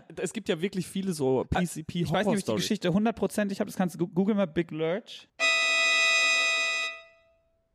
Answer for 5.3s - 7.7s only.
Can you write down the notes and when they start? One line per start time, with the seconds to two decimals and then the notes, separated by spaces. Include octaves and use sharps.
5.40 E5 D#6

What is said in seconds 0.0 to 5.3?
es gibt ja wirklich viele so PCP Ich weiß nicht, ob ich die Horror Geschichte hundertprozentig habe, das kannst du google mal Big Lurch.